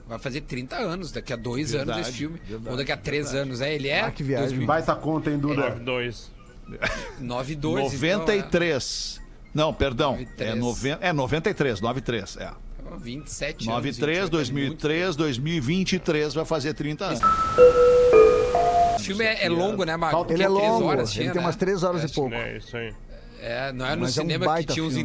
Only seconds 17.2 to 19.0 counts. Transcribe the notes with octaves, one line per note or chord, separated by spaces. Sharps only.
E6
B4
A4
F5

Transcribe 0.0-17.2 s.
Vai fazer 30 anos, daqui a dois Verdade, anos esse filme. verdade, ou daqui a três anos. É, ele é. Ah, que viagem. Baita conta, hein, Duda? 9-2. 9 2 93. Não, perdão. 93. É, noven... é 93, 93. É. Então, 27 anos. 93, 28, é 2003, 2023 vai fazer 30 anos.